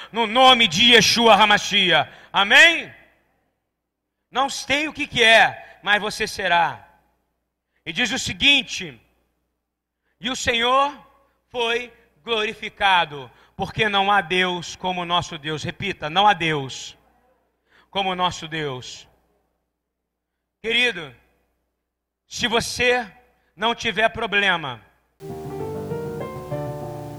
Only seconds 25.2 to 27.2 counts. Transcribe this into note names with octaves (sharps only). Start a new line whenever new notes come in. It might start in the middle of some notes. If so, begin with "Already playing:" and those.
Already playing: D#3 G4
D#2
D3
G4
G1 A4
G2
D#3 A#4
D2
D2 C5
D2
D3 D5
D3
A#1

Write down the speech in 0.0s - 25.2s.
no nome de Yeshua Hamashia. Amém? Não sei o que, que é, mas você será. E diz o seguinte: E o Senhor foi glorificado, porque não há Deus como nosso Deus. Repita: não há Deus como nosso Deus. Querido, se você não tiver problema,